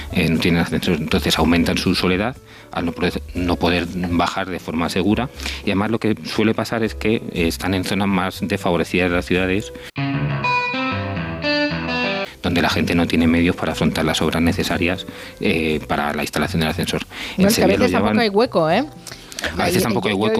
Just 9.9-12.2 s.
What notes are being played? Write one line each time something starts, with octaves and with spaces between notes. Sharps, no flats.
C#3
D2
C#2
B4
C4
G2
E2
D4
E2
B3
G3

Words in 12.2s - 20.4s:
donde la gente no tiene medios para afrontar las obras necesarias eh, para la instalación del ascensor. En No, es que a veces tampoco hay hueco, ¿eh? A veces tampoco hay Yo hueco.